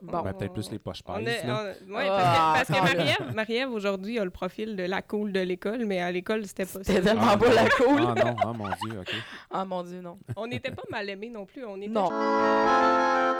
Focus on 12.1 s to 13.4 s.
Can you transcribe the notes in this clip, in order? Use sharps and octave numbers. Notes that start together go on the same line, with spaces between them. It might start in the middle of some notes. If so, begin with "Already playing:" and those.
Already playing: A3 C#4 E4
B5
A#5
C4 F4 A4 G#5
A5
G#5
G5